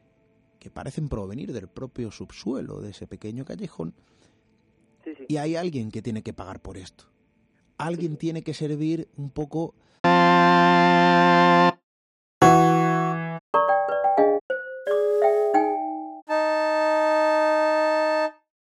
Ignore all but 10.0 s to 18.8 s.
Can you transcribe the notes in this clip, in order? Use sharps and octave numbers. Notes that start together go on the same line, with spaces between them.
F3 C4 A5
E3 F#4
A#4 D5 A#5 C#6
D5 G5
B4 D5
G5
D4 G#4 D#5 F5 G#5
C5
G#4 D5 D6
E5 G5
D#4 G5 G#5
D#4 A5